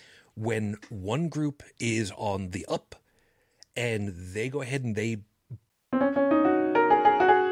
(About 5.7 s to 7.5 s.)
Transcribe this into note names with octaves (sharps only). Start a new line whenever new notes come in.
C4
C#4
C#4
D#4
F#4
A#4
G#4
G#4
F#4
G#4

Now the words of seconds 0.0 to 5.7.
When one group is on the up and they go ahead and they